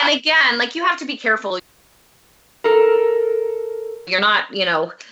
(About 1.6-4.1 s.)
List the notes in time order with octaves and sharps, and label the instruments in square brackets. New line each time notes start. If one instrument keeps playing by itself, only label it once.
[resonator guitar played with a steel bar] A4 A#4